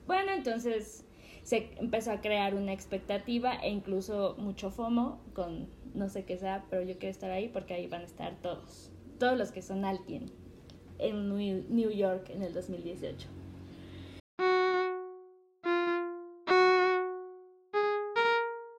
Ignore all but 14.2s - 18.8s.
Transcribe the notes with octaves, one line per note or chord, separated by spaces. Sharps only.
F#4
F4
F#4
G#4
A#4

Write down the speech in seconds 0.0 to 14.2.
Bueno, entonces se empezó a crear una expectativa e incluso mucho FOMO con no sé qué sea, pero yo quiero estar ahí porque ahí van a estar todos, todos los que son Altien en New York en el 2018.